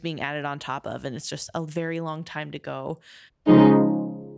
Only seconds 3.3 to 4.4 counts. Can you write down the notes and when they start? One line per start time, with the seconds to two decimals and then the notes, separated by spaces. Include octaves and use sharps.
3.46 C#3 F3 G#3 D#4